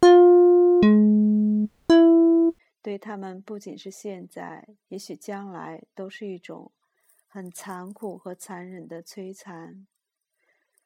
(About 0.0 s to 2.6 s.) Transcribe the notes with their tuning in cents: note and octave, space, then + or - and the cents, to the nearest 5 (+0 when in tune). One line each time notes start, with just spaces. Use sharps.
F4 +20
G#3 +30
E4 +15